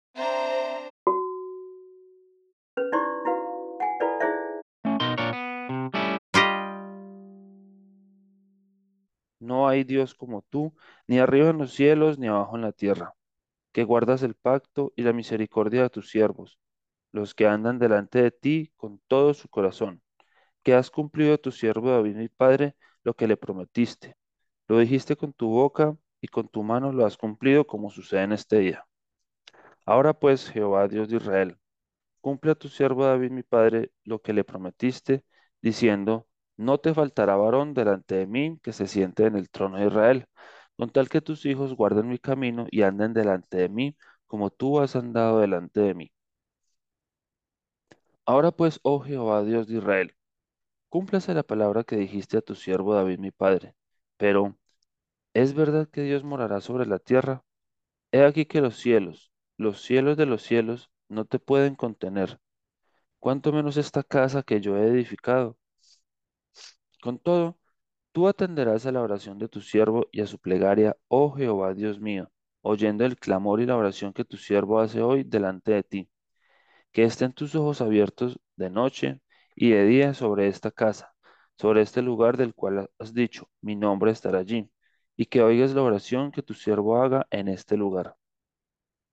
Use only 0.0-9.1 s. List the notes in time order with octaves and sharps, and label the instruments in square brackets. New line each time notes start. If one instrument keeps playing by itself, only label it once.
[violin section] C4 A#5 [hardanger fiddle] D4 C5 [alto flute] E5
[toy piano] F#4
C#4 B4
D#4 E4 G4 C5 D5 C6
E4 F#4 B4 F5
F#5 G#5
E4 F4 A4 B4 D5 D#5
D#4 E4 G#4 C5 D5 E5
[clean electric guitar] A3 C#4
B2 D#4 A#4 C6
A#2 D4 A#4 C#5
B3
C3
G3 A3 C#4 E4
[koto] G3 F4 G4 D#5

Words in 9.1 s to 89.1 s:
no hay Dios como tú, ni arriba en los cielos, ni abajo en la tierra, que guardas el pacto y la misericordia de tus siervos, los que andan delante de ti con todo su corazón, que has cumplido a tu siervo David mi padre lo que le prometiste. Lo dijiste con tu boca y con tu mano lo has cumplido como sucede en este día. Ahora pues, Jehová Dios de Israel, cumple a tu siervo David mi padre lo que le prometiste, diciendo, no te faltará varón delante de mí que se siente en el trono de Israel, con tal que tus hijos guarden mi camino y anden delante de mí, como tú has andado delante de mí. Ahora pues, oh Jehová Dios de Israel, cúmplase la palabra que dijiste a tu siervo David mi padre. Pero, ¿es verdad que Dios morará sobre la tierra? He aquí que los cielos, los cielos de los cielos, no te pueden contener, cuanto menos esta casa que yo he edificado. Con todo, tú atenderás a la oración de tu siervo y a su plegaria, oh Jehová Dios mío, oyendo el clamor y la oración que tu siervo hace hoy delante de ti. Que estén tus ojos abiertos de noche y de día sobre esta casa, sobre este lugar del cual has dicho, mi nombre estará allí, y que oigas la oración que tu siervo haga en este lugar.